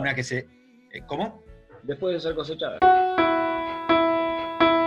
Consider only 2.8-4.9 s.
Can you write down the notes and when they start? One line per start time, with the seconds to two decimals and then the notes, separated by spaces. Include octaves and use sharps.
2.82 F#4
3.18 E4
3.89 E4
4.60 E4